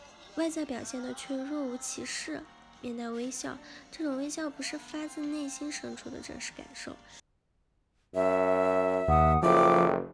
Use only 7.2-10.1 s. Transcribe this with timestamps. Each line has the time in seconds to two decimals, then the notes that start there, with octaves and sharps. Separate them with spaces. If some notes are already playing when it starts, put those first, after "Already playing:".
8.15 F#2 E5
9.08 D#2 F#5 D#6
9.42 F#1 F3 A4 E5 G5 D6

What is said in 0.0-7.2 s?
外在表现的却若无其事，面带微笑。这种微笑不是发自内心深处的真实感受，